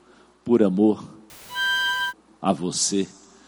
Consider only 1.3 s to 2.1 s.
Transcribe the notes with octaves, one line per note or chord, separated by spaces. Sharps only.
B5 G6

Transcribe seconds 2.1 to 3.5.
a você